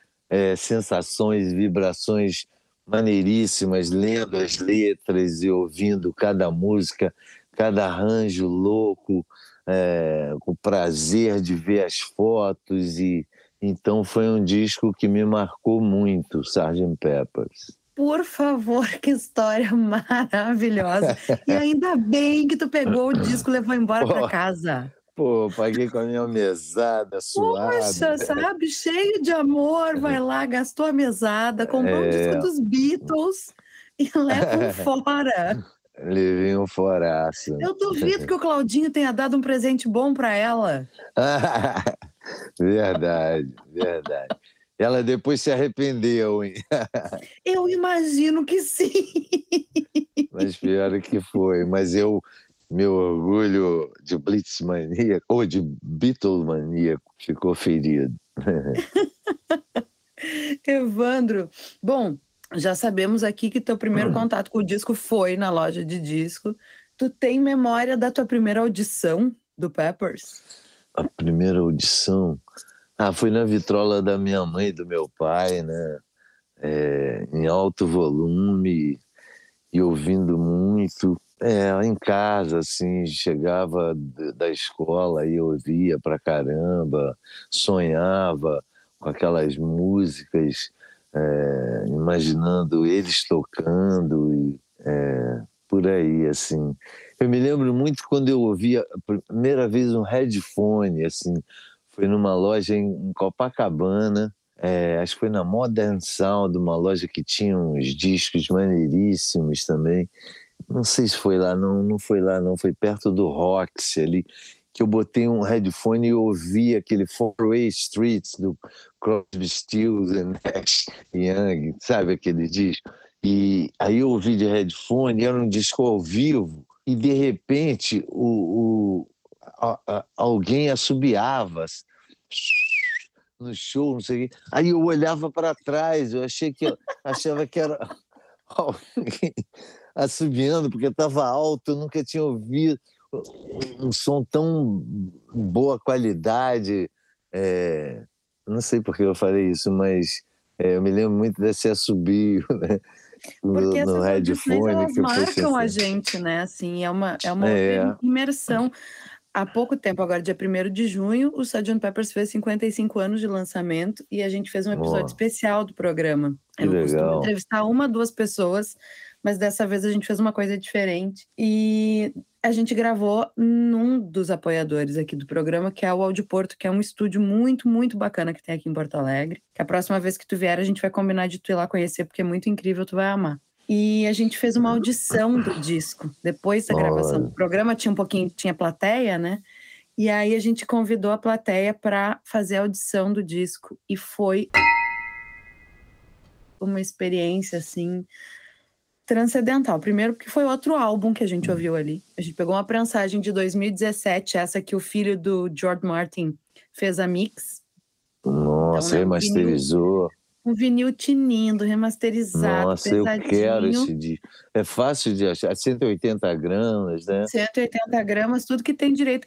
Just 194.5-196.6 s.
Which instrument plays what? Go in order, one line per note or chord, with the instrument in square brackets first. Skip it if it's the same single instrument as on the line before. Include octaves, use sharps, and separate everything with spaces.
[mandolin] A#5 E6 [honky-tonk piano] B6 C7 D#7